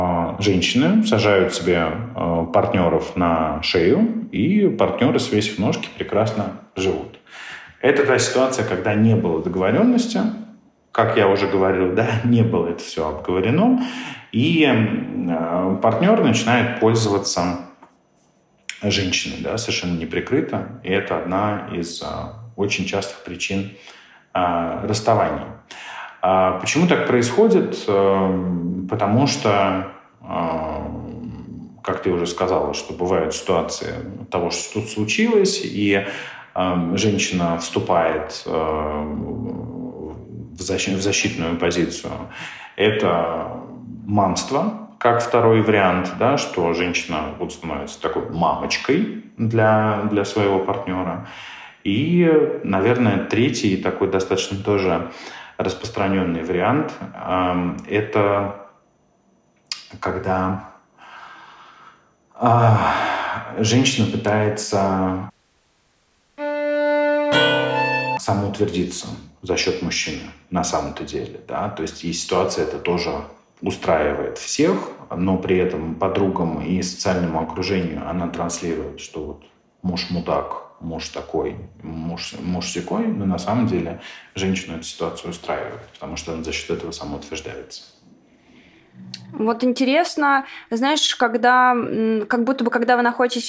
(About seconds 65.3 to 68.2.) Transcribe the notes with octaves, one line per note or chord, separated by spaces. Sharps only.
D4
C3 A#4 B4
A5